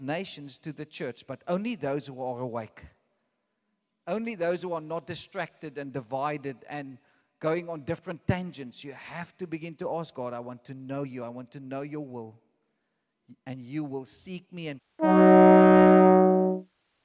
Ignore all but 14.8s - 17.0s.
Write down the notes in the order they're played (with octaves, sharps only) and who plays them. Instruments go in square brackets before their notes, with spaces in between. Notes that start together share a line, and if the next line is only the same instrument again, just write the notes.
[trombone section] F#3 D#4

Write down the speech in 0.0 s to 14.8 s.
nations to the church, but only those who are awake. Only those who are not distracted and divided and going on different tangents. You have to begin to ask God, I want to know you. I want to know your will and you will seek me and